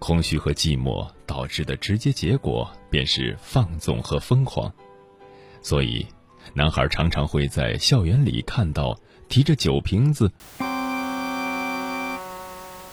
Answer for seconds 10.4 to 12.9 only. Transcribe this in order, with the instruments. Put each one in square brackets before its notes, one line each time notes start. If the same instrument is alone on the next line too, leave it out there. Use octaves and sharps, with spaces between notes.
[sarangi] F#3 [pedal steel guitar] C4 C6 [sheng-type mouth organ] G5 D6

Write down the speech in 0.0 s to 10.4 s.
空虚和寂寞导致的直接结果便是放纵和疯狂，所以，男孩常常会在校园里看到提着酒瓶子。